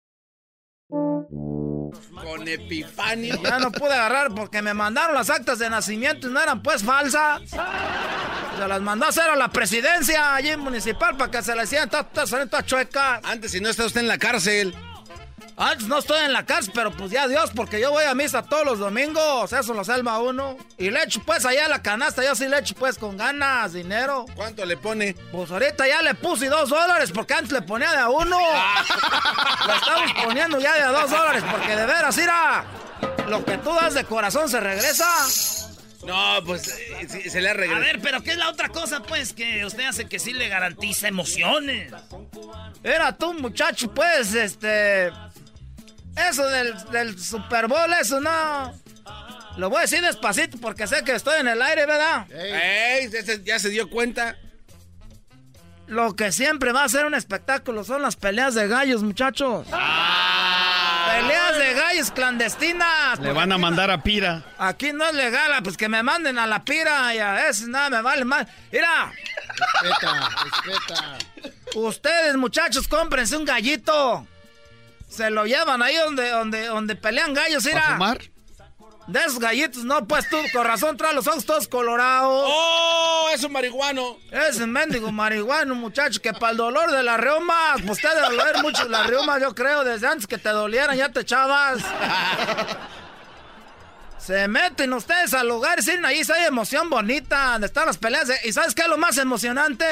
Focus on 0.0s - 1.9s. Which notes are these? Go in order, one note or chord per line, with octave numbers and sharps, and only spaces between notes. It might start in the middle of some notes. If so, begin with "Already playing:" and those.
E3 D4
D2